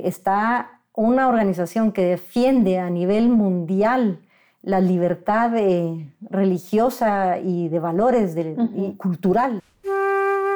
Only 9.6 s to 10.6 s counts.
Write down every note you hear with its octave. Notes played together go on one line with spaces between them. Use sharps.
G4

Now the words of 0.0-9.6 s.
está una organización que defiende a nivel mundial la libertad religiosa y de valores y cultural